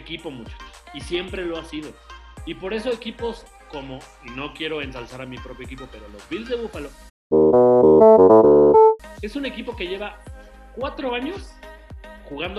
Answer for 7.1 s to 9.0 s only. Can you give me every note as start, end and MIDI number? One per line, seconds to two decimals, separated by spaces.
7.32 7.50 39
7.53 7.80 47
7.83 7.96 39
8.00 8.17 57
8.18 8.28 42
8.29 8.43 45
8.43 8.70 38
8.74 8.89 69